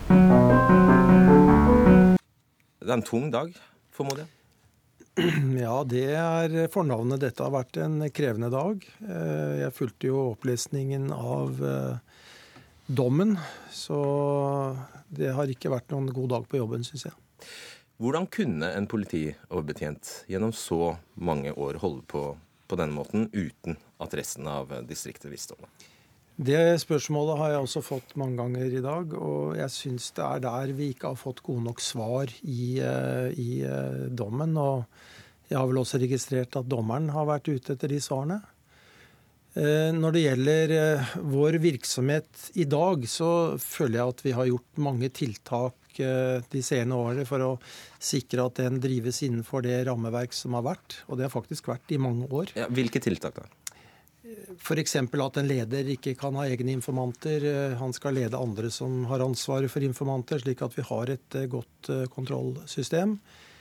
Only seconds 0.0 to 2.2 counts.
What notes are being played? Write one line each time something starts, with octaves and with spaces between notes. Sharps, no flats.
F#3
B2
C4
F#3
C3
F#3
D3
D2
B3
F#3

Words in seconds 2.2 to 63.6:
Det er en tung dag, formoder jeg? Ja, det er fornavnet. Dette har vært en krevende dag. Eh, jeg fulgte jo opplesningen av eh, dommen, så det har ikke vært noen god dag på jobben, syns jeg. Hvordan kunne en politioverbetjent gjennom så mange år holde på på denne måten uten at resten av distriktet visste om det? Det spørsmålet har jeg også fått mange ganger i dag, og jeg syns det er der vi ikke har fått gode nok svar i, eh, i eh, dommen. Og jeg har vel også registrert at dommeren har vært ute etter de svarene. Eh, når det gjelder vår virksomhet i dag, så føler jeg at vi har gjort mange tiltak de senere årene for å sikre at den drives innenfor det rammeverk som har vært. Og det har faktisk vært i mange år. Ja, hvilke tiltak da? F.eks. at en leder ikke kan ha egne informanter. Eh, han skal lede andre som har ansvaret for informanter, slik at vi har et eh, godt eh, kontrollsystem.